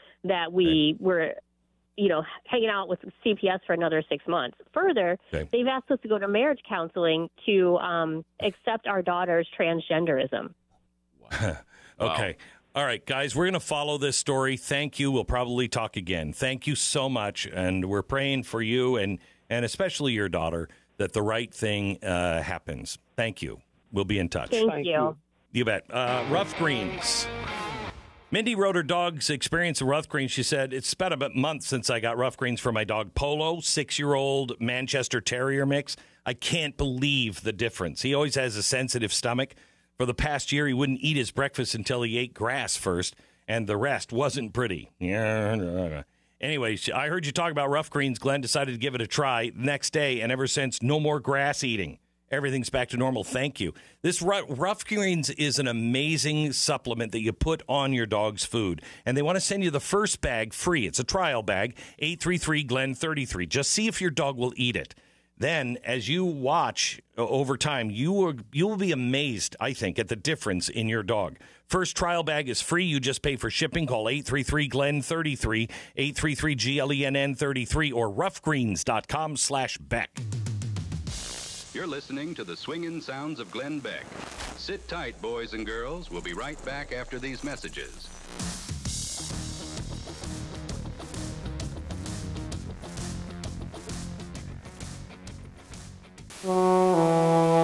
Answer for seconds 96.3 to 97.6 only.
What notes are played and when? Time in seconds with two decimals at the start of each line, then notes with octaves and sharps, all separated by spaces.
96.45 F#3
96.94 E3